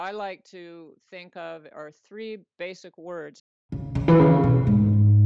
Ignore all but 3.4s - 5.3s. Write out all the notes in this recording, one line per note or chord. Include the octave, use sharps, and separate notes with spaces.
C#3
C#3
E3
C#3
B2
G#2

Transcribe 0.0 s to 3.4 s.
I like to think of are three basic words